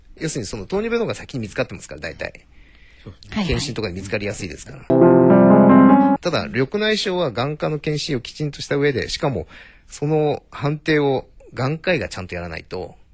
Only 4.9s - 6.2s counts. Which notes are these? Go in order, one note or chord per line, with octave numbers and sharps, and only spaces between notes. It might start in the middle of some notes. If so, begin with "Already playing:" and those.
Already playing: C3 E3
F3
G3
G#3
C4
C#4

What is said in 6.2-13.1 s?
ただ、緑内障は眼科の検診をきちんとした上で、しかも、その判定を眼科医がちゃんとやらないと、